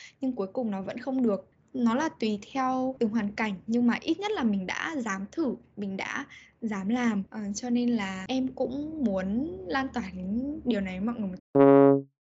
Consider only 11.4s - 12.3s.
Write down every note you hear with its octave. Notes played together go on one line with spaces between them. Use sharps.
C#3